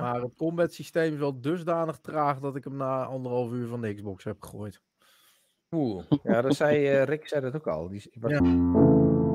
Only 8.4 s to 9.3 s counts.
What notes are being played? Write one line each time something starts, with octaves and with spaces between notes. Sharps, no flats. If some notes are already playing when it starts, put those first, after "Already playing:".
Already playing: F2
C#3 E3 A3